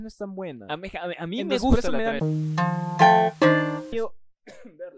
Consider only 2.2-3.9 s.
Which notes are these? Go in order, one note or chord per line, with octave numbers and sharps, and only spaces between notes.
D#3
F3
F3 A3 G5
D#3 D4 D#4 C5